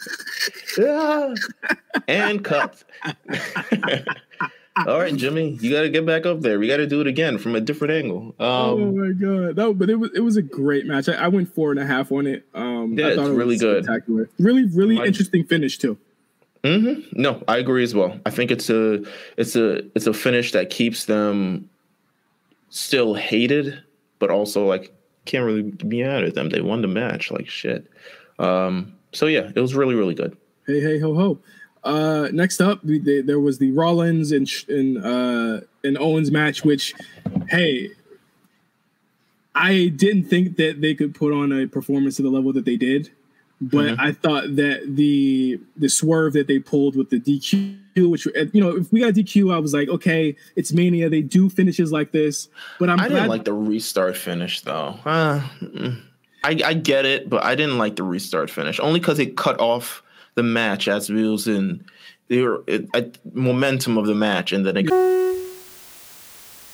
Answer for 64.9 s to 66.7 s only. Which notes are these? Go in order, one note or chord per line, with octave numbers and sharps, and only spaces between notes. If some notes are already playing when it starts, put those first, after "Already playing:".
Already playing: F#4